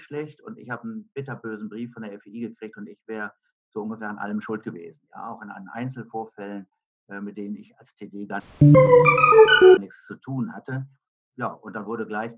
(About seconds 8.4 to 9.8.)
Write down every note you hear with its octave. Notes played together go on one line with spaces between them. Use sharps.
D3
C5
B4
D6
D#6
A4
F#6
F#4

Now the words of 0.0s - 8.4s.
schlecht und ich habe einen bitterbösen Brief von der FEI gekriegt und ich wäre so ungefähr an allem schuld gewesen. Ja, auch in Einzelvorfällen, äh, mit denen ich als TD gar